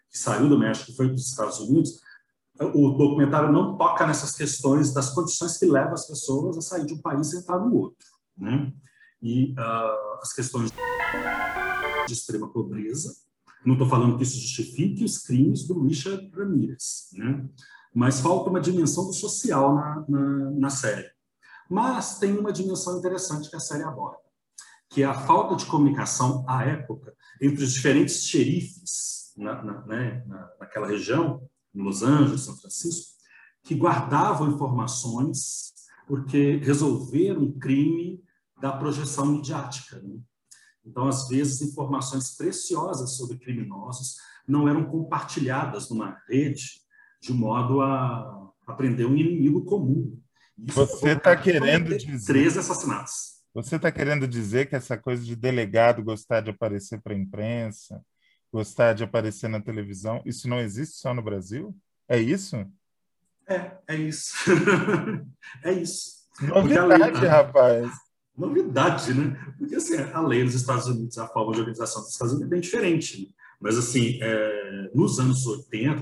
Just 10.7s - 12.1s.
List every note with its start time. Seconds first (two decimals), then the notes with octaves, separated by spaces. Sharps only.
10.78 B4 A#5
11.00 F5 G#5 A5 B5 C6 E6
11.14 B3 D4
11.26 F5 F#5 G#5 C6
11.56 F#4 F#5 G5 D6
11.83 A4 D5 C6 G6